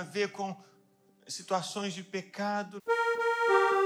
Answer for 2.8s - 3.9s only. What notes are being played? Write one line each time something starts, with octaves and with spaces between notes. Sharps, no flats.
A#4
A#4
G4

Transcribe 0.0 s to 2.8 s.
a, ver com situações de pecado